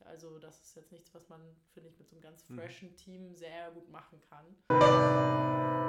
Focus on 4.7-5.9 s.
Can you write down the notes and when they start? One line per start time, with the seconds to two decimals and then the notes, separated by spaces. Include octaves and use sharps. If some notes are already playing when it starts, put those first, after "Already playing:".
Already playing: C3 D#3 B4
4.81 D5